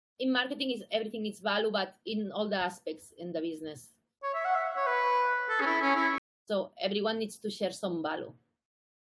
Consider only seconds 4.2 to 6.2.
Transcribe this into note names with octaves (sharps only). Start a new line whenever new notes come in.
C#5
E5
F#5
E5
C#5
B4
A4
C#4
E4
C#4
E4